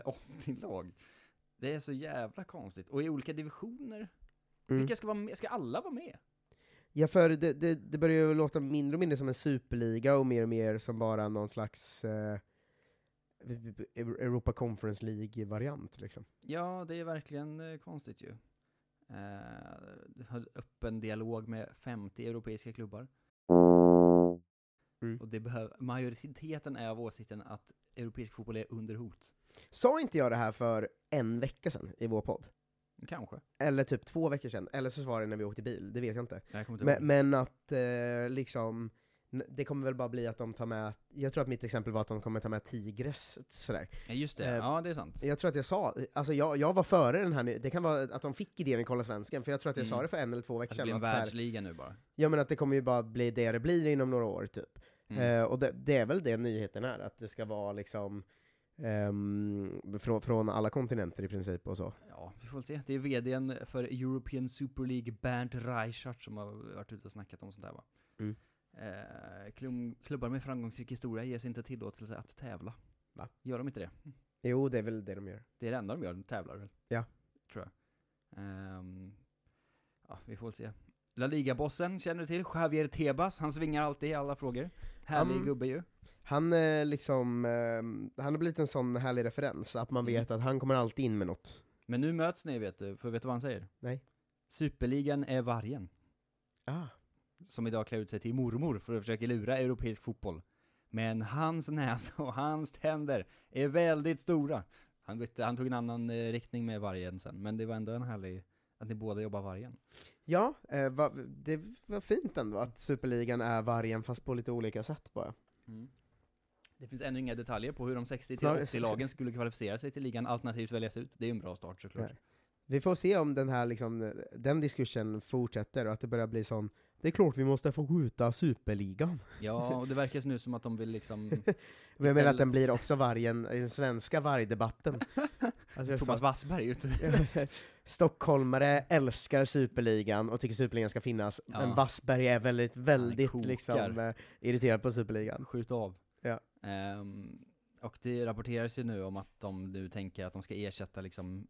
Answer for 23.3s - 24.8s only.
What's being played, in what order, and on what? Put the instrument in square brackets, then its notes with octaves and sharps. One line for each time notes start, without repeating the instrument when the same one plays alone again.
[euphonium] F2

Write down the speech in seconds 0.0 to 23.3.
80 lag? Det är så jävla konstigt. Och i olika divisioner. Mm. Vilka ska vara med? Ska alla vara med? Ja, för det, det, det börjar ju låta mindre och mindre som en superliga och mer och mer som bara någon slags eh, Europa Conference League-variant liksom. Ja, det är verkligen eh, konstigt ju. Eh, öppen dialog med 50 europeiska klubbar.